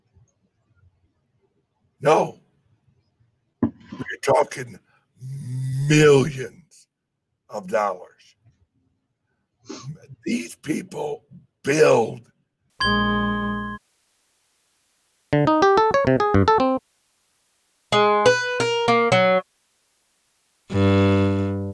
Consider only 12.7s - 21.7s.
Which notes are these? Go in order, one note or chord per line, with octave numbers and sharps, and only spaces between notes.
A#1 G#3 C6 G#6 G7
D3
D#4
G4
A4
C#5
C3
G#4
G2
A4
C4
G#3
B4
A#4
A#3
F#3
G2